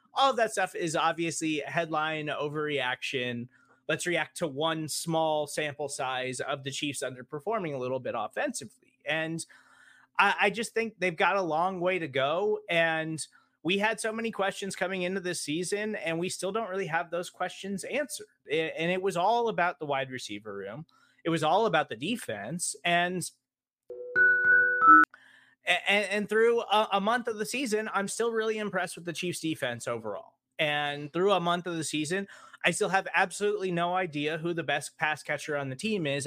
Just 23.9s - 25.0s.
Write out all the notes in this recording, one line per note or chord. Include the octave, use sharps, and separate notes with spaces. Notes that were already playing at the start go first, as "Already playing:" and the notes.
Already playing: F#4 B4
F#4 F#6
F#6
B4 G6
E6
D#4 F#6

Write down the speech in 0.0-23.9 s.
all of that stuff is obviously headline overreaction let's react to one small sample size of the Chiefs underperforming a little bit offensively. And I, I just think they've got a long way to go. And we had so many questions coming into this season, and we still don't really have those questions answered. And it was all about the wide receiver room. It was all about the defense. And